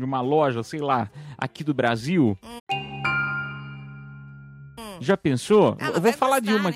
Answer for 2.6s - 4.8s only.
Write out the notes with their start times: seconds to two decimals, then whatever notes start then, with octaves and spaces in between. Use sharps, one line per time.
2.69 C#2 C#3 G4 G5 D#7 F7
3.05 C6 D#6 F6 D7